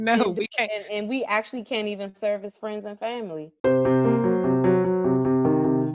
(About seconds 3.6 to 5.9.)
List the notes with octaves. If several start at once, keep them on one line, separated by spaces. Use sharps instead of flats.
C3 C5
C3
A#3
F#3
C3
F#3
F#3
C3
C3
D#3
C3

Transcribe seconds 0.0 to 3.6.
No, And- we can't. and, and we actually can't even serve as friends and family.